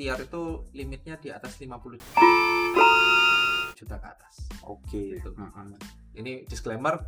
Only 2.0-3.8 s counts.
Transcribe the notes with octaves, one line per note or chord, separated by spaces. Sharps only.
F4 A4 A#5 D6
F#4 A4 A#5 D#6 F6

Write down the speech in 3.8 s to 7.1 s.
juta ke atas. Oke. Gitu. Mm-mm. Ini disclaimer